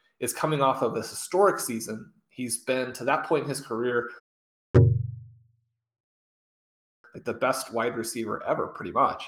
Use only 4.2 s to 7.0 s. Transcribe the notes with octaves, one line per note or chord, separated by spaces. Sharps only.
F#2 A#2 C#3